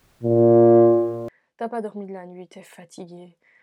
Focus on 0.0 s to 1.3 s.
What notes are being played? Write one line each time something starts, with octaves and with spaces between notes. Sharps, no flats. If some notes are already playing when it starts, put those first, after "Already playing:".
A#2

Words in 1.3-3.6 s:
T'as pas dormi de la nuit, t'es fatigué,